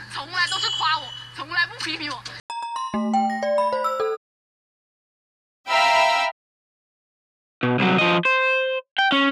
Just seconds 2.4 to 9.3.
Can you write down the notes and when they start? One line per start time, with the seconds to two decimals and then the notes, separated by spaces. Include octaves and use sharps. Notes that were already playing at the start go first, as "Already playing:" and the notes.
2.50 A#5
2.62 A#5
2.76 C6
2.94 A3
3.14 G5
3.30 A#6
3.43 D5
3.58 B5
3.73 C5
3.84 E6
4.00 A4
5.69 E5 F5 G5 A#5 B5 E6
7.63 B2
7.79 C2 F#3
7.98 F3 D#5
8.25 C5
8.98 G5
9.12 C#4